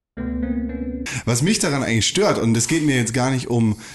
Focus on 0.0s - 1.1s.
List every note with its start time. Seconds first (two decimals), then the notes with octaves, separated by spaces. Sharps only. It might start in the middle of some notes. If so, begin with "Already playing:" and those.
0.17 C#2 B2 A3 B3
0.43 A#3 C4
0.69 B3 C#4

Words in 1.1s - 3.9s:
Was mich daran eigentlich stört, und es geht mir jetzt gar nicht um